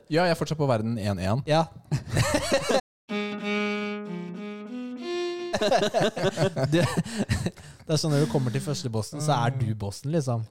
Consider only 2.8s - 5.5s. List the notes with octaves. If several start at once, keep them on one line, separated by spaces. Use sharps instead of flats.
G#3
G#3
F3
G#3
B3
F4